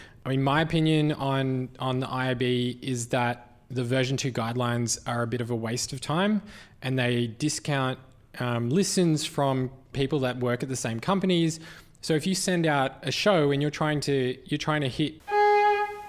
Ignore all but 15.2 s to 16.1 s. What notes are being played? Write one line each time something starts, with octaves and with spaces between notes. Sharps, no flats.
G#4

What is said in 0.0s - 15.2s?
I mean, my opinion on on the IAB is that the version two guidelines are a bit of a waste of time, and they discount um, listens from people that work at the same companies. So if you send out a show and you're trying to you're trying to hit